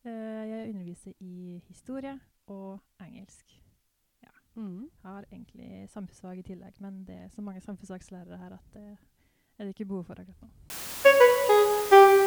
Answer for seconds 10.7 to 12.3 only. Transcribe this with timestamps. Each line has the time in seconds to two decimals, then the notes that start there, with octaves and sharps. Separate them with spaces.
11.06 C#5
11.21 B4
11.49 G#4
11.92 G4